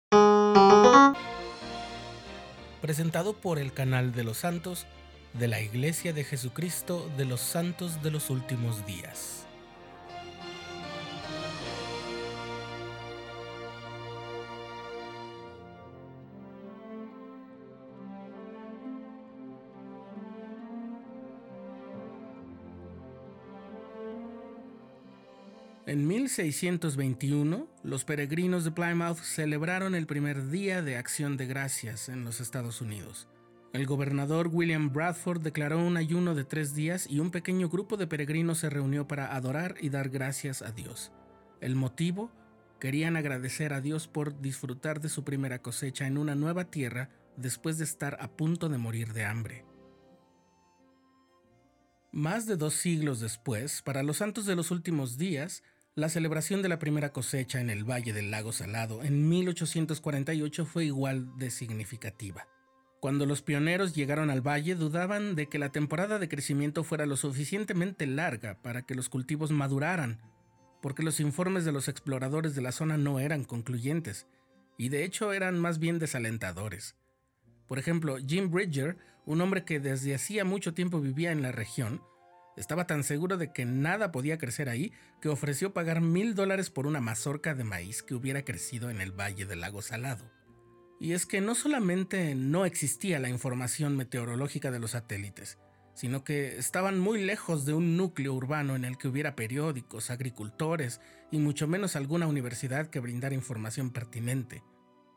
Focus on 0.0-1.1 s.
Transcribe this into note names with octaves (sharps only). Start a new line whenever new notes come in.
G#3
G3
G#3
B3
C#4